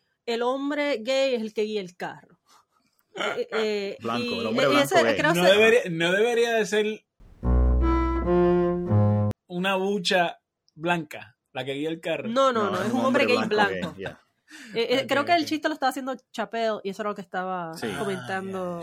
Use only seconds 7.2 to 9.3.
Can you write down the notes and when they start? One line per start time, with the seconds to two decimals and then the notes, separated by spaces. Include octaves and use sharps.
7.43 B1
7.82 E4
8.25 F3
8.86 G#2